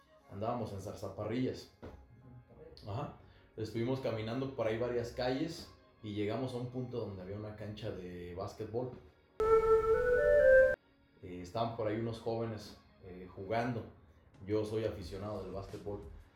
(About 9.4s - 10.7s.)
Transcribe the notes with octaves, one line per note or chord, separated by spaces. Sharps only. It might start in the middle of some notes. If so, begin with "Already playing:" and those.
Already playing: A4
B4
D5
C5